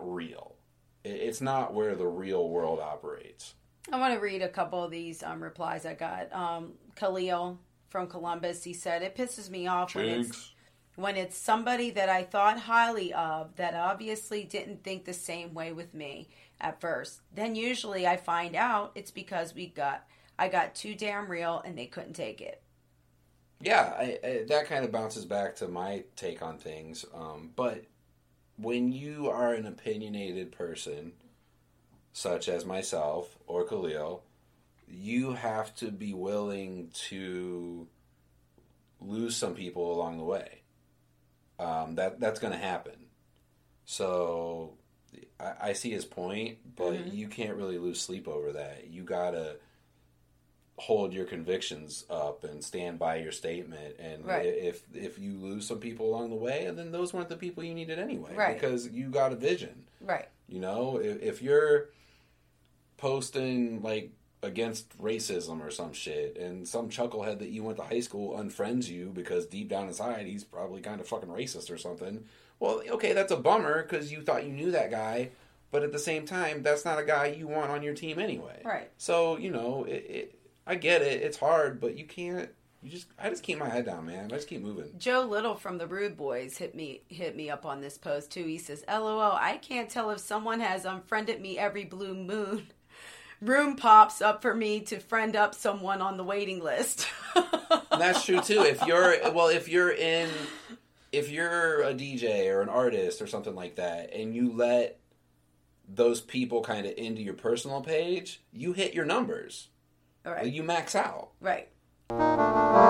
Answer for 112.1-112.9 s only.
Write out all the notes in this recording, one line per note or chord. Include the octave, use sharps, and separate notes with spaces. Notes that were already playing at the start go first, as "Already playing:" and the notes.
Already playing: A#2
D#4
A3 D4
D4
G3 A#3